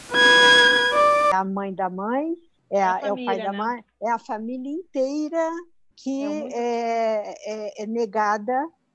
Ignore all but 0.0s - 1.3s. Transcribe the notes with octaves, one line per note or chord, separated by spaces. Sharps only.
B4 G#6
D5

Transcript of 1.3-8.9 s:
a mãe da mãe, é, é, a, família, é o pai né? da mãe, é a família inteira que é, muito... é, é, é negada,